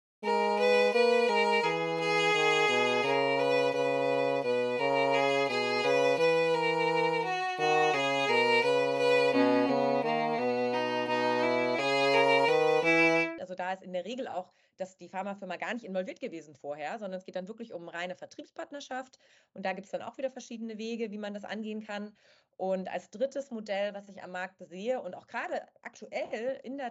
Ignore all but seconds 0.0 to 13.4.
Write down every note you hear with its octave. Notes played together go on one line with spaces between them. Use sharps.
G#3 A#4
B4
A#3 B4
G#3 A#4
E3 G#4
G#4
D#3
B2
C#3 A#4
B4
C#3 B4
B2 B4
C#3 A#4
G#4
B2 G#4
C#3 B4
E3 B4
A#4
F#4
D#3 F#4
C#3 G#4
B2 A#4
C#3 B4
B4
B2 C#4
C#3 B3
D#3 A#3
B2 B3
D#4
B2 D#4
E4
C#3 G#4
A#4
D#3 B4
E3 E4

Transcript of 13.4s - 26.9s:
Also da ist in der Regel auch, dass die Pharmafirma gar nicht involviert gewesen vorher, sondern es geht dann wirklich um reine Vertriebspartnerschaft. Und da gibt es dann auch wieder verschiedene Wege, wie man das angehen kann. Und als drittes Modell, was ich am Markt sehe und auch gerade aktuell in der